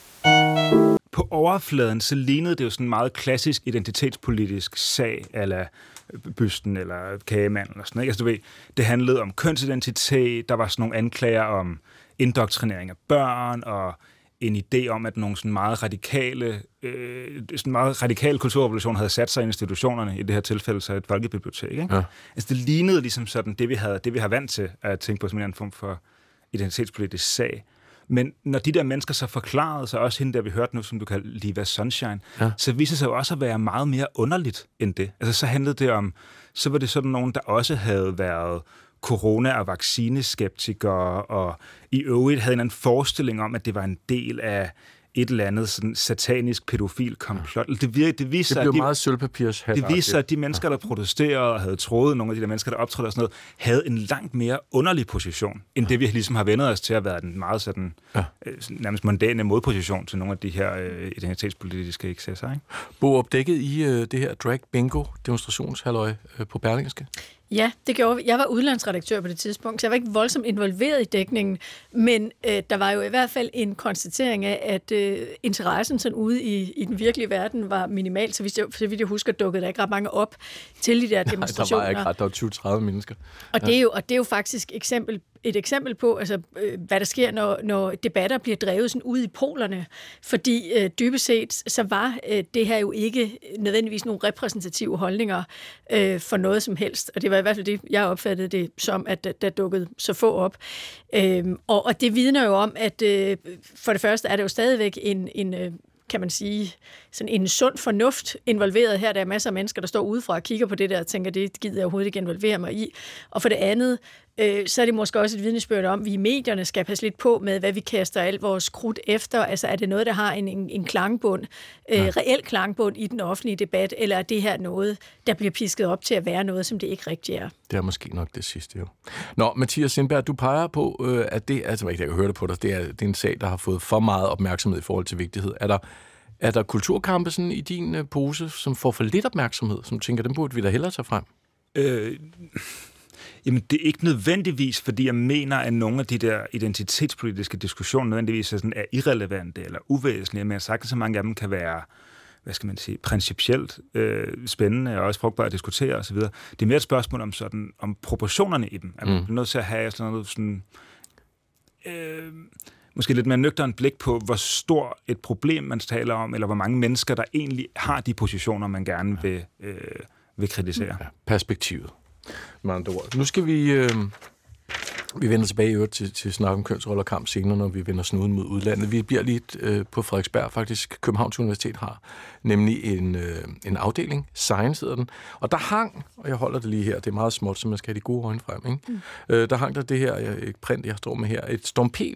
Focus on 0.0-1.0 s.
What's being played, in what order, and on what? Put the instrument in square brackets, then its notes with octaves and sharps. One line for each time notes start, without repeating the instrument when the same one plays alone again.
[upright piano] D#3 [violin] F#5
[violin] E5
[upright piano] A3 E4 G4